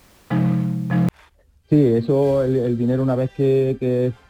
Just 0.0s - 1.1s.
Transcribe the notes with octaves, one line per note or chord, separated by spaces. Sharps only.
C3 F3 G#3 D#4
C3 F3 G#3 D#4